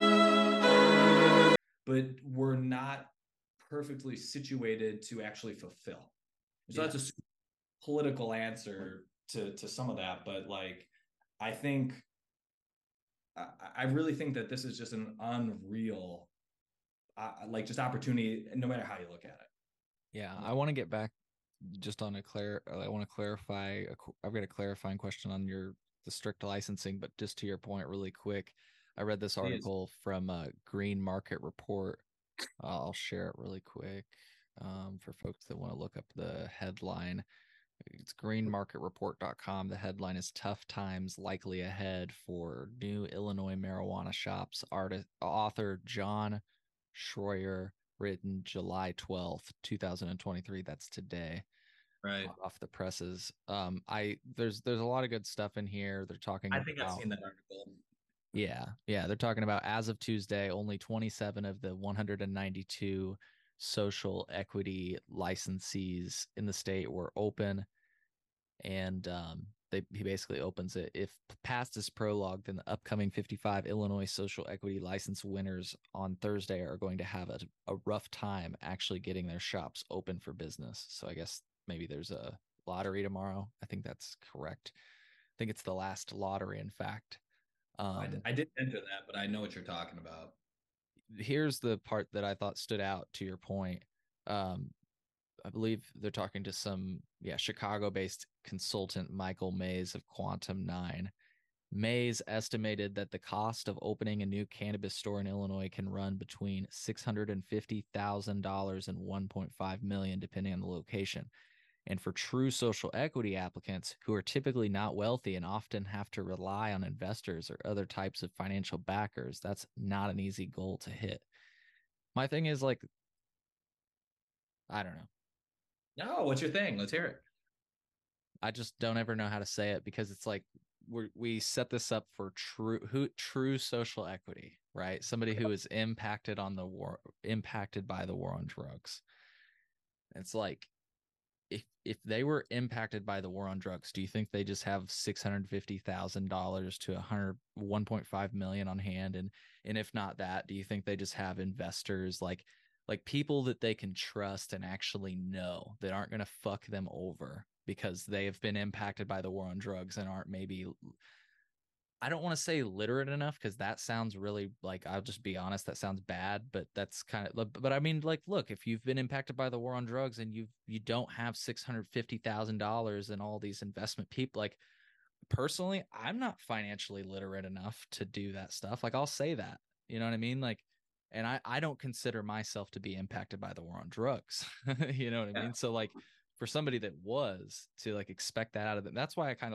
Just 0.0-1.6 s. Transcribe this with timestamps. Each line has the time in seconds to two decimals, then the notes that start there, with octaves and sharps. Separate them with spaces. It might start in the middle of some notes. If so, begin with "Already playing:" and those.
Already playing: G#3 C#4 E4 E5
0.61 D#3 G#3 C#4 E4 B4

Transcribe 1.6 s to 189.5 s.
but we're not perfectly situated to actually fulfill. So yeah. that's a political answer to to some of that, but like I think I, really think that this is just an unreal, uh, like just opportunity, no matter how you look at it. Yeah, I want to get back just on a clear. I want to clarify. i I've got a clarifying question on your the strict licensing, but just to your point, really quick. I read this article from a Green Market Report. Uh, I'll share it really quick um, for folks that want to look up the headline. It's greenmarketreport.com. The headline is Tough Times Likely Ahead for New Illinois Marijuana Shops. Artist, author John Schroyer, written July 12th, 2023. That's today. Right. Off the presses. Um, I there's there's a lot of good stuff in here. They're talking I think about, I've seen that article. Yeah, yeah. They're talking about as of Tuesday, only 27 of the 192 social equity licensees in the state were open. And um, they, he basically opens it if past is prologue then the upcoming 55 illinois social equity license winners on thursday are going to have a, a rough time actually getting their shops open for business. So i guess maybe there's a lottery tomorrow. I think that's correct. I think it's the last lottery in fact um, I, I didn't enter that but i know what you're talking about here's the part that I thought stood out to your point. Um, I believe they're talking to some, yeah, Chicago based consultant, Michael Mayes of Quantum Nine. Mayes estimated that the cost of opening a new cannabis store in Illinois can run between $650,000 and 1.5 million, depending on the location. And for true social equity applicants who are typically not wealthy and often have to rely on investors or other types of financial backers, that's not an easy goal to hit. My thing is like, I don't know. No, what's your thing? Let's hear it. I just don't ever know how to say it because it's like we we set this up for true who true social equity, right? Somebody who is impacted on the war, impacted by the war on drugs. It's like if if they were impacted by the war on drugs, do you think they just have six hundred fifty thousand dollars to a hundred one point five million on hand? And and if not that, do you think they just have investors like like people that they can trust and actually know that aren't going to fuck them over because they have been impacted by the war on drugs and aren't maybe I don't want to say literate enough because that sounds really like I'll just be honest, that sounds bad, but that's kind of but I mean, like, look, if you've been impacted by the war on drugs and you you don't have six hundred fifty thousand dollars in all these investment people, like personally, I'm not financially literate enough to do that stuff. Like I'll say that. You know what I mean? Like and I, I don't consider myself to be impacted by the war on drugs. you know what I mean? So like for somebody that was to like expect that out of them, that's why I kind